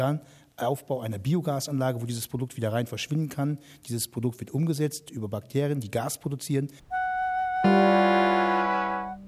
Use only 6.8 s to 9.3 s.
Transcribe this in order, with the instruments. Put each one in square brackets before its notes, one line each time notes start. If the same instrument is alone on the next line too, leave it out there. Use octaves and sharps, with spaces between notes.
[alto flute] F#5
[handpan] G3 [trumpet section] C#4 E4 B4 [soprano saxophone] F4